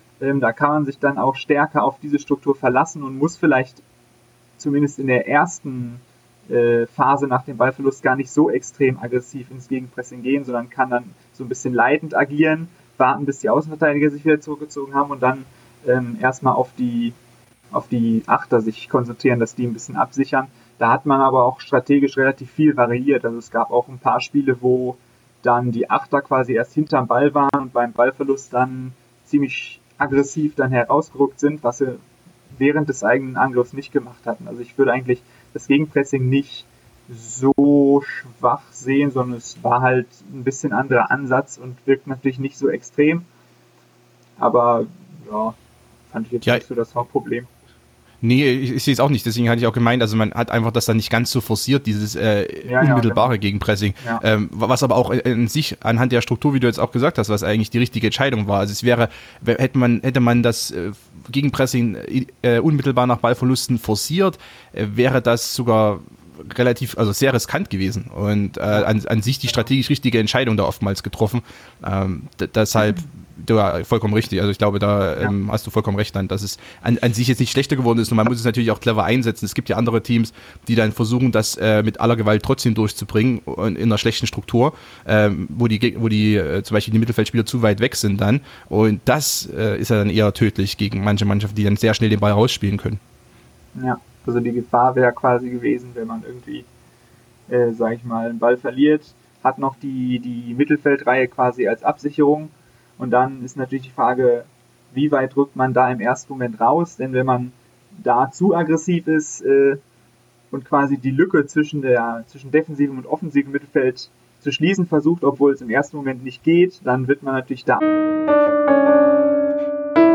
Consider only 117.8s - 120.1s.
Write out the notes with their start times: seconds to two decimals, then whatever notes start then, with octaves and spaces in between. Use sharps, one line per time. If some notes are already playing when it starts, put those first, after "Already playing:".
Already playing: D#4
118.28 D4
118.47 D4
118.68 C#4
118.86 D4
119.96 E4